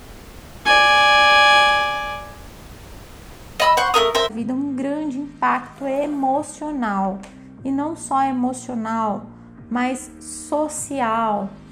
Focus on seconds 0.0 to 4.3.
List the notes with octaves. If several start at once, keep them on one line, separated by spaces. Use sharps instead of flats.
D5 G#5
D#5 B5 E6
C5 F#5 C#6
A3 D4 A#4 D#6
A#4 C5 E5